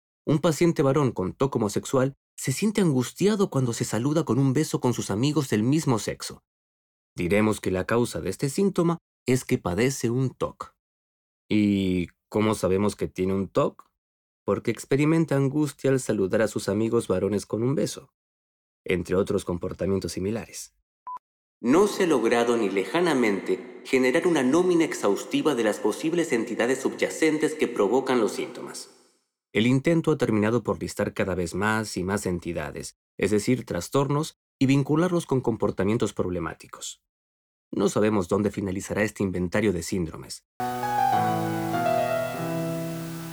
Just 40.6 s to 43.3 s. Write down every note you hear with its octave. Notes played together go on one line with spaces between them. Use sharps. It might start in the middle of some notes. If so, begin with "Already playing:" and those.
Already playing: B2 F#5
G#5
G5
A2 E3 F#5
B2 F5
E5
D#5
E5
C3 E3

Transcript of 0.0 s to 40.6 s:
un paciente varón con TOC homosexual se siente angustiado cuando se saluda con un beso con sus amigos del mismo sexo, Diremos que la causa de este síntoma es que padece un TOC. ¿Y cómo sabemos que tiene un TOC? Porque experimenta angustia al saludar a sus amigos varones con un beso, entre otros comportamientos similares. No se ha logrado ni lejanamente generar una nómina exhaustiva de las posibles entidades subyacentes que provocan los síntomas. El intento ha terminado por listar cada vez más y más entidades, es decir, trastornos, y vincularlos con comportamientos problemáticos. No sabemos dónde finalizará este inventario de síndromes.